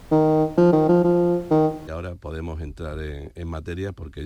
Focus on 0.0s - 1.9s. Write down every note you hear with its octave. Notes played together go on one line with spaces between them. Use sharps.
D#3
F3
D#3
F3
F3
D#3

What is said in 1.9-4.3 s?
ahora podemos entrar en, materia porque